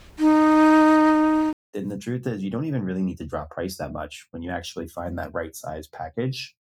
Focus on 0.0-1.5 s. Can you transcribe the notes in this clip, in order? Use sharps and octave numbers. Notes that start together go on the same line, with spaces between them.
D#4